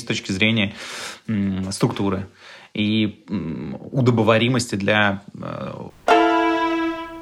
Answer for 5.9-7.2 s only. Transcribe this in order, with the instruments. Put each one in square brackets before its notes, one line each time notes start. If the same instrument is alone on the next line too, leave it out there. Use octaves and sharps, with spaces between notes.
[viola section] E4 [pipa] A4 F5